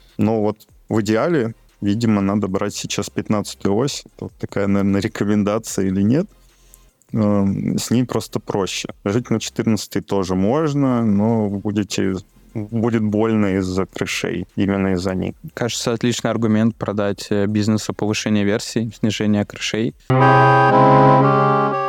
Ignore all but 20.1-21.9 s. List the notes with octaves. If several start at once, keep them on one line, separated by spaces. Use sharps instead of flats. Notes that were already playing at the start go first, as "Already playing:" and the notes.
Already playing: C3
E4 G#4 C#5 G5
C#3 G#3 C4 E4
G#3 C#4 G4
G4 C#5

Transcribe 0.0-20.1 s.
Но вот в идеале, видимо, надо брать сейчас 15 ось. Это вот такая, наверное, рекомендация или нет. Эм, с ней просто проще. Жить на 14 тоже можно, но вы будете будет больно из-за крышей, именно из-за них. Кажется, отличный аргумент продать э, бизнесу повышение версий, снижение крышей.